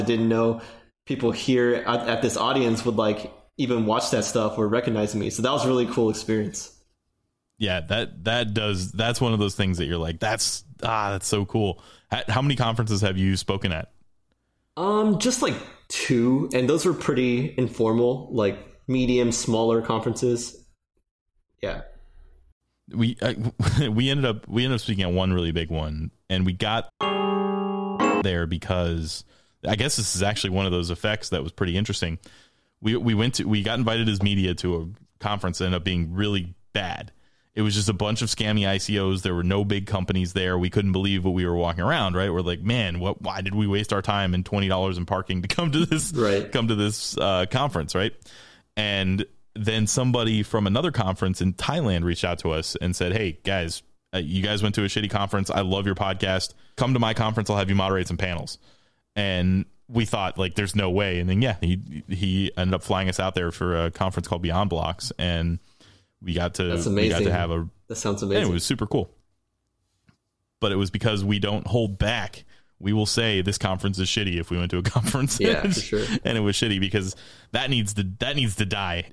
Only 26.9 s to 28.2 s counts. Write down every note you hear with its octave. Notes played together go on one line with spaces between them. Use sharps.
G3 G#4 C#6 F7
A#3 C4 C#4 D#4 G#4 C6 C#6 E7